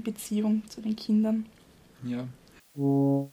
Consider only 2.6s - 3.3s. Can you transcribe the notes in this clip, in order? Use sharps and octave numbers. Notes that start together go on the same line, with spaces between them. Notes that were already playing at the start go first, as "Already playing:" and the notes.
C#3